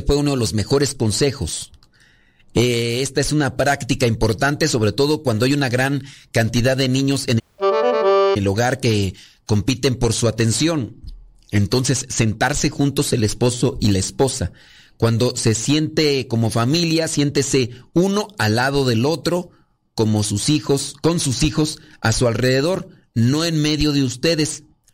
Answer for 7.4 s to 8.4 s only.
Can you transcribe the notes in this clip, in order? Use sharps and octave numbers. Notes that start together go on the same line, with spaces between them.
G3 D5
A3
B3
A3
G3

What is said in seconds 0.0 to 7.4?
fue uno de los mejores consejos. Eh, esta es una práctica importante, sobre todo cuando hay una gran cantidad de niños en